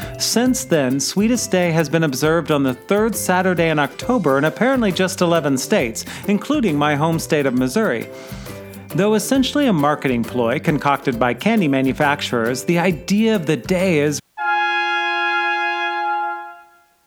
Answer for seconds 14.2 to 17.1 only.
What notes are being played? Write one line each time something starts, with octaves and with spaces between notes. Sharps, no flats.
F4 F5 G#5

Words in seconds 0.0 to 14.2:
Since then, Sweetest Day has been observed on the third Saturday in October in apparently just 11 states, including my home state of Missouri. Though essentially a marketing ploy concocted by candy manufacturers, the idea of the day is